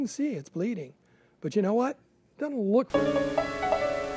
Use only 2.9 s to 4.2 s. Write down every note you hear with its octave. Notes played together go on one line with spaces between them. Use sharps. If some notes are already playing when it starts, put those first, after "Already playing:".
D3 G#3 C#4 C#5
D5
C#5
E5
F#5
E5
D5